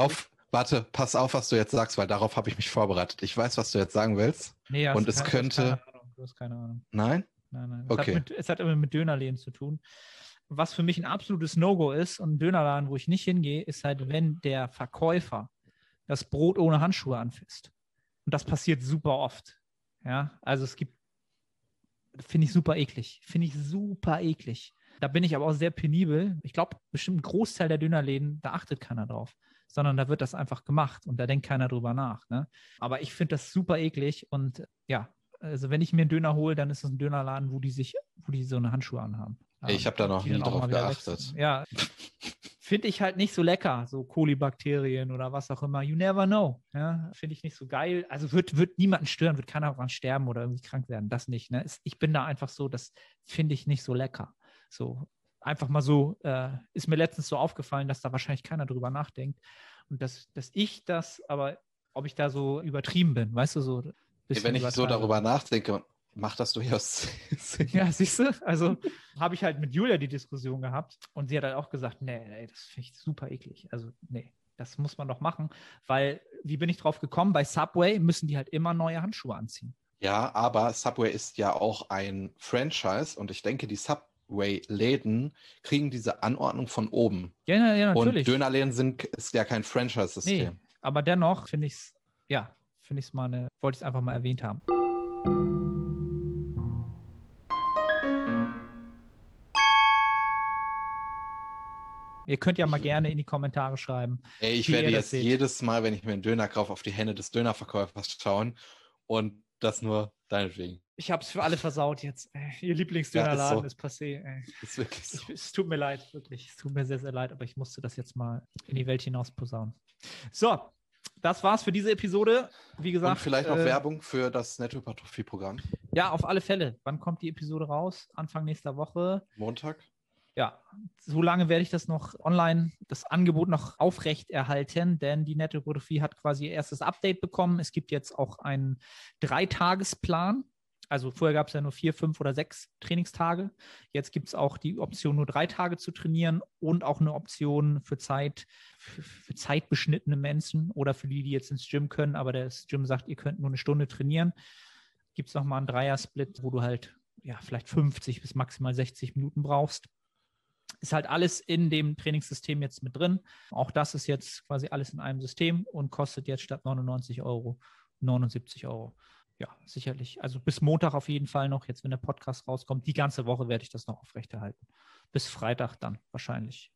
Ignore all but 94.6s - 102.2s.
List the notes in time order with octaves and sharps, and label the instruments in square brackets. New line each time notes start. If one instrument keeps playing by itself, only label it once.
[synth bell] F4 G5
[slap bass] D2 D#3 E3 [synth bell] G3 F4
[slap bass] E2 A#2
[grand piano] C6
D#5
G#6
C#4
A#2
[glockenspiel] A5 C#6 G#6 C#7